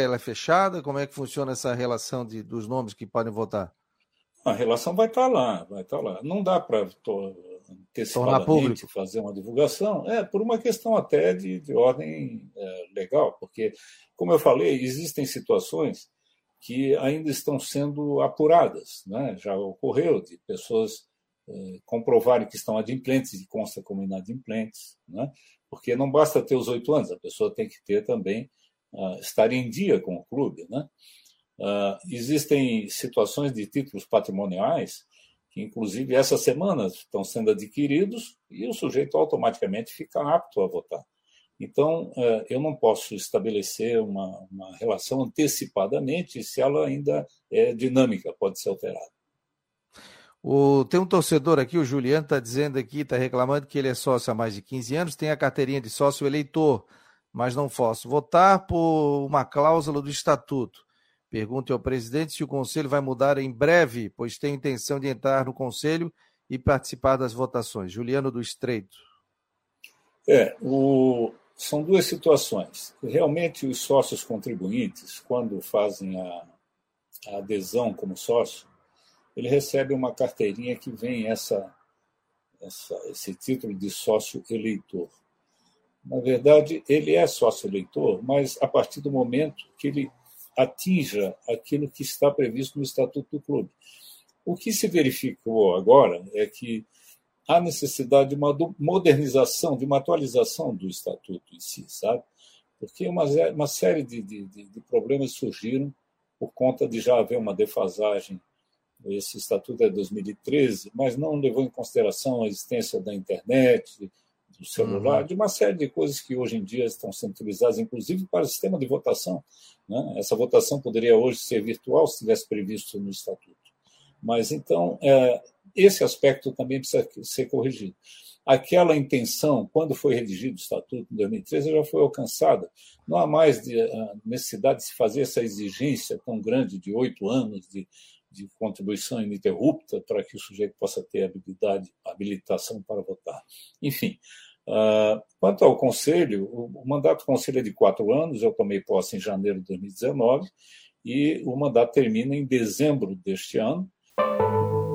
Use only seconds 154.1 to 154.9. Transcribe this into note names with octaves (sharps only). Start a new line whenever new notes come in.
G#3 C5 D5
G#2 A4 B4
D#3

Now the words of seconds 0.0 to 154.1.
Ela é fechada? Como é que funciona essa relação de, dos nomes que podem votar? A relação vai estar lá, vai estar lá. Não dá para antecipadamente fazer uma divulgação, é por uma questão até de, de ordem é, legal, porque, como eu falei, existem situações que ainda estão sendo apuradas. Né? Já ocorreu de pessoas é, comprovarem que estão adimplentes e consta como inadimplentes, né? porque não basta ter os oito anos, a pessoa tem que ter também, uh, estar em dia com o clube. Né? Uh, existem situações de títulos patrimoniais que, inclusive, essa semana estão sendo adquiridos e o sujeito automaticamente fica apto a votar. Então, uh, eu não posso estabelecer uma, uma relação antecipadamente se ela ainda é dinâmica, pode ser alterada. O, tem um torcedor aqui, o Juliano, está dizendo aqui, está reclamando que ele é sócio há mais de 15 anos, tem a carteirinha de sócio eleitor, mas não posso votar por uma cláusula do estatuto. Pergunte ao presidente se o conselho vai mudar em breve, pois tem intenção de entrar no conselho e participar das votações. Juliano do Estreito. É, o... são duas situações. Realmente, os sócios contribuintes, quando fazem a, a adesão como sócio, ele recebe uma carteirinha que vem essa, essa, esse título de sócio eleitor. Na verdade, ele é sócio eleitor, mas a partir do momento que ele atinja aquilo que está previsto no Estatuto do Clube. O que se verificou agora é que há necessidade de uma modernização, de uma atualização do Estatuto em si, sabe? Porque uma, uma série de, de, de problemas surgiram por conta de já haver uma defasagem. Esse estatuto é de 2013, mas não levou em consideração a existência da internet, do celular, uhum. de uma série de coisas que hoje em dia estão sendo utilizadas, inclusive para o sistema de votação. Né? Essa votação poderia hoje ser virtual se tivesse previsto no estatuto. Mas então, é, esse aspecto também precisa ser corrigido. Aquela intenção, quando foi redigido o Estatuto em 2013, já foi alcançada. Não há mais de, necessidade de se fazer essa exigência tão grande de oito anos de, de contribuição ininterrupta para que o sujeito possa ter habilidade, habilitação para votar. Enfim, Uh, quanto ao Conselho, o, mandato do Conselho é de quatro anos, eu tomei posse em janeiro de 2019, e o mandato termina em dezembro deste ano,